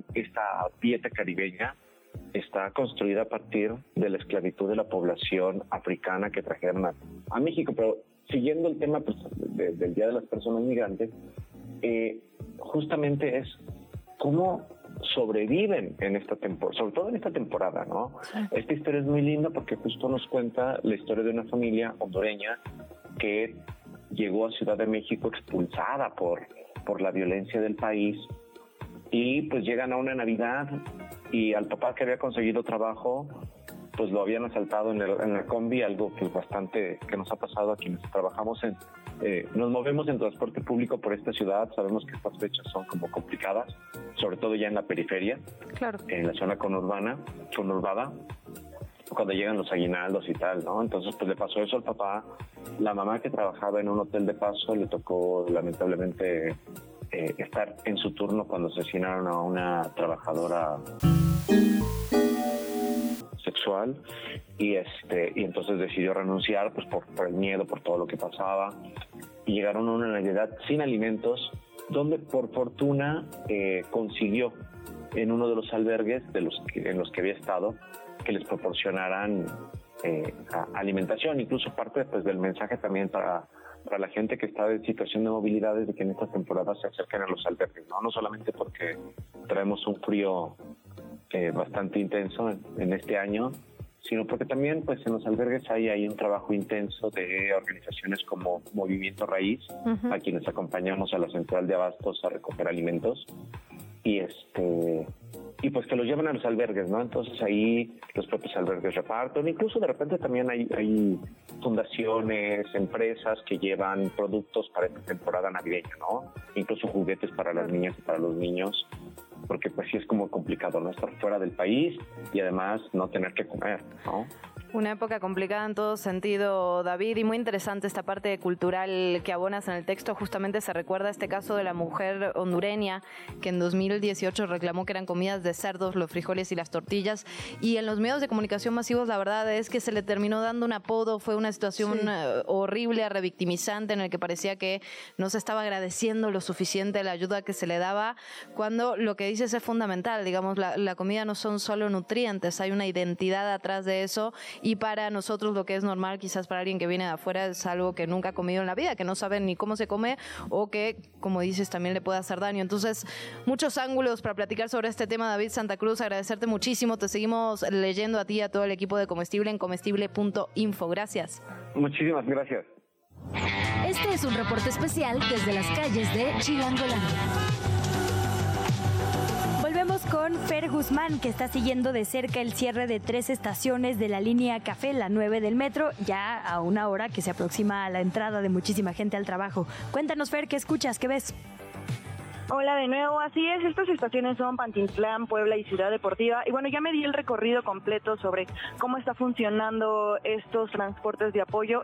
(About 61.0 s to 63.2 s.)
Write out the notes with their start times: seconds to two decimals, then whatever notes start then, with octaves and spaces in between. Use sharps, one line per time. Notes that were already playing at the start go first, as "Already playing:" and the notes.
61.03 C#2 F#2 C#3 E3
61.49 G#3 A#3 D#4 G4
61.81 A1
62.12 A#3 B3 D#4 G#4 D5 F#5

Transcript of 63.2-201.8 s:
sexual y este y entonces decidió renunciar pues por, el miedo por todo lo que pasaba. Y llegaron a una Navidad sin alimentos donde por fortuna eh, consiguió en uno de los albergues de los en los que había estado que les proporcionaran eh, alimentación, incluso parte pues, del mensaje también para, para la gente que está en situación de movilidad es de que en esta temporada se acerquen a los albergues, ¿no? no solamente porque traemos un frío eh, bastante intenso en, este año, sino porque también pues en los albergues hay, hay un trabajo intenso de organizaciones como Movimiento Raíz, a quienes acompañamos a la central de abastos a recoger alimentos y este y pues que los llevan a los albergues, ¿no? Entonces ahí los propios albergues reparten, incluso de repente también hay, hay fundaciones, empresas que llevan productos para esta temporada navideña, ¿no? Incluso juguetes para las niñas y para los niños, porque pues sí es como complicado, ¿no? Estar fuera del país y además no tener que comer, ¿no? Una época complicada en todo sentido, David, y muy interesante esta parte cultural que abonas en el texto. Justamente se recuerda este caso de la mujer hondureña que en 2018 reclamó que eran comidas de cerdos, los frijoles y las tortillas. Y en los medios de comunicación masivos, la verdad es que se le terminó dando un apodo. Fue una situación eh, horrible, revictimizante, en el que parecía que no se estaba agradeciendo lo suficiente la ayuda que se le daba, cuando lo que dices es fundamental. Digamos, la, la comida no son solo nutrientes, hay una identidad atrás de eso y para nosotros lo que es normal, quizás para alguien que viene de afuera, es algo que nunca ha comido en la vida, que no sabe ni cómo se come o que, como dices, también le puede hacer daño. Entonces, muchos ángulos para platicar sobre este tema, David Santa Cruz. Agradecerte muchísimo. Te seguimos leyendo a ti y a todo el equipo de Comestible en comestible.info. Gracias. Muchísimas gracias. Este es un reporte especial desde las calles de Chilangolandia. Con Fer Guzmán, que está siguiendo de cerca el cierre de tres estaciones de la línea Café, la 9 del metro, ya a una hora que se aproxima a la entrada de muchísima gente al trabajo. Cuéntanos, Fer, ¿qué escuchas? ¿Qué ves? Hola de nuevo, así es, estas estaciones son Pantitlán, Puebla y Ciudad Deportiva. Y bueno, ya me di el recorrido completo sobre cómo está funcionando estos transportes de apoyo.